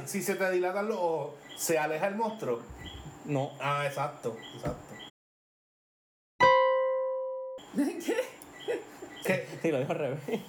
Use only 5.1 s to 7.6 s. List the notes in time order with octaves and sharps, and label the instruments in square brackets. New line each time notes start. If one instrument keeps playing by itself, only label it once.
[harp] C5 B5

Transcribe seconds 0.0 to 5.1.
Si, si se te dilatan los ojos, se aleja el monstruo. No, Ah, exacto, exacto.